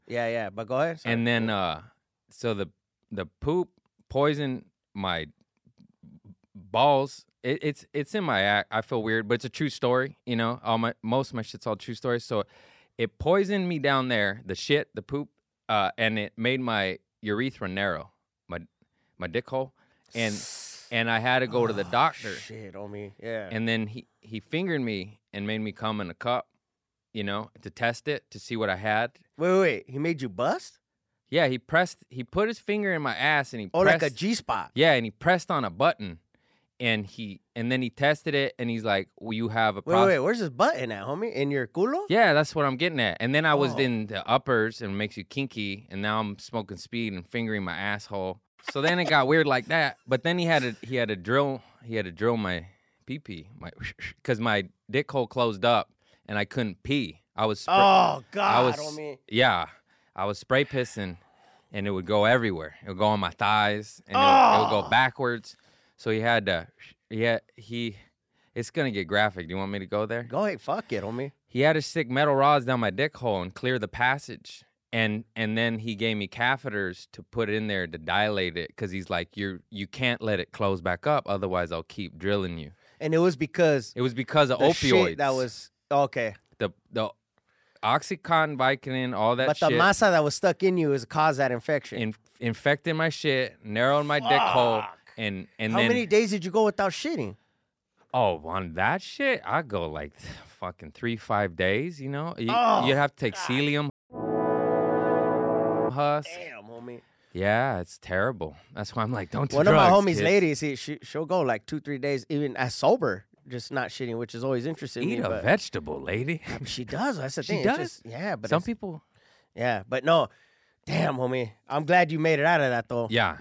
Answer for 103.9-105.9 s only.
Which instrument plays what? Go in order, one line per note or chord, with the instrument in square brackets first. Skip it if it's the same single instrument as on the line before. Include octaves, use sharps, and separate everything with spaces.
[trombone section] B1 A2 E3 B3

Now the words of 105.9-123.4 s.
husk. Damn, homie. Yeah, it's terrible. That's why I'm like, don't do One drugs, of my homies, kids. ladies, he, she, she'll go like two, three days, even as sober, just not shitting, which is always interesting. Eat me, a vegetable, lady. She does. That's the She thing. Does? just- yeah, but Some people. Yeah, but no. Damn, homie. I'm glad you made it out of that though. Yeah.